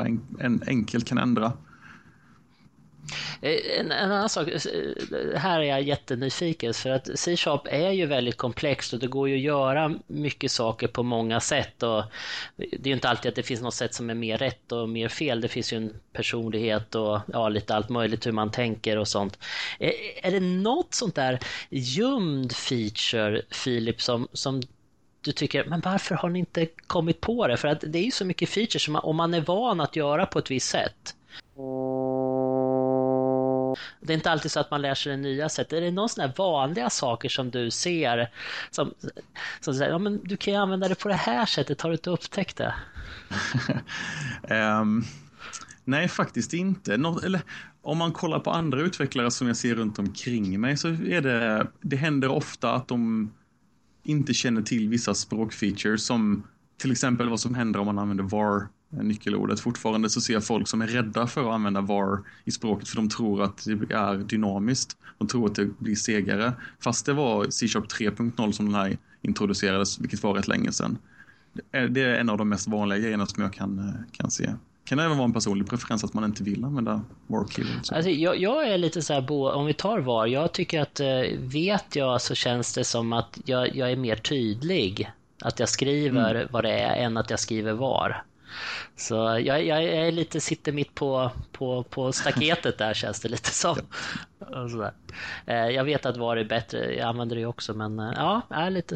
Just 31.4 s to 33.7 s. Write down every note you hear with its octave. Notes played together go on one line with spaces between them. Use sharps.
C3